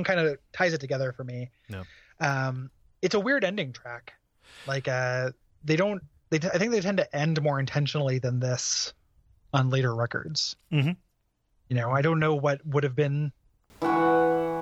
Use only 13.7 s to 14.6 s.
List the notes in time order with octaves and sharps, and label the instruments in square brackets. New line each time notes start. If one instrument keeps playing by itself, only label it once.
[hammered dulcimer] E3 E5 F#5 C#6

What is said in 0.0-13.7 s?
Kind of ties it together for me. Yeah. Um, it's a weird ending track. Like uh, they don't. They t- I think they tend to end more intentionally than this on later records. Mhm. You know, I don't know what would have been